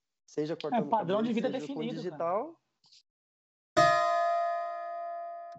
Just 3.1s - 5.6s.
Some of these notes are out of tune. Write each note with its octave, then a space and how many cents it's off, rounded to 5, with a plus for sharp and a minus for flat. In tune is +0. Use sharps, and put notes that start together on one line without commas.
F4 -35 D#5 +0